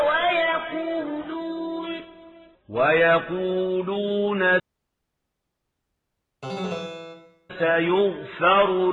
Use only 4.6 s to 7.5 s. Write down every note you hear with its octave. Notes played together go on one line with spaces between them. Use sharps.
C3
G3
F#3
G#2
E3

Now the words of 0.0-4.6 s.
ويقولون ويقولون